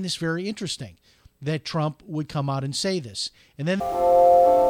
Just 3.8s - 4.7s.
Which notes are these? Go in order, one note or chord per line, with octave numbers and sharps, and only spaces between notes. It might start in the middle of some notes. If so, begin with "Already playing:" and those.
Already playing: A3 G4 C5 F5
F3 C4 A4
A3 D4 A4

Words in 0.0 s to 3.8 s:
this very interesting that Trump would come out and say this. And then